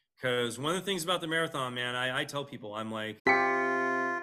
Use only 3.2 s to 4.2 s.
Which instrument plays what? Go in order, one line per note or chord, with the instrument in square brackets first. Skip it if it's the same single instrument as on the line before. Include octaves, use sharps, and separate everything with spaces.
[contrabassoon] C3 [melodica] F4 [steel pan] G4 [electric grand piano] B6 C#7